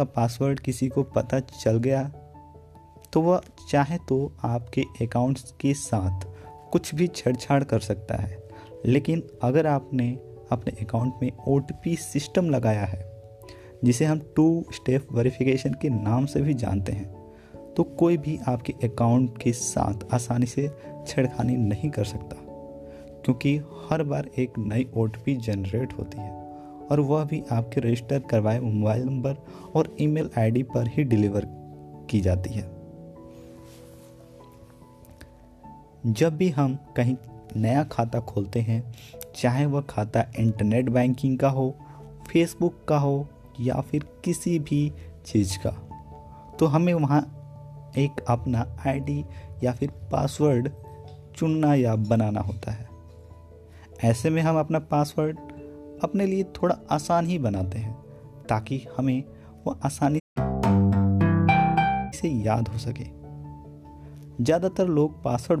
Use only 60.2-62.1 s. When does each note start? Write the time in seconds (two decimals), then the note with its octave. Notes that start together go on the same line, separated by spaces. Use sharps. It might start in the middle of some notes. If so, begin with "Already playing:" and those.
60.37 C2
60.65 G2
60.92 G2
61.21 E3
61.49 C2 G5
61.77 C2 G5